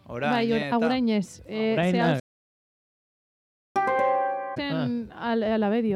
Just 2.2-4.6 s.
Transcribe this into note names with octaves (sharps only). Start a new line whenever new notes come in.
G4
C5
C#5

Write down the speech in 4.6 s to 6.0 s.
zen al, alabedi,